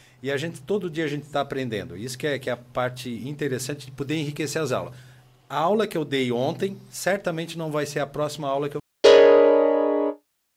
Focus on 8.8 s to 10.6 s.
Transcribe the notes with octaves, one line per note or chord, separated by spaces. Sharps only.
D4 G#4 A#4 C#5 D#5 B5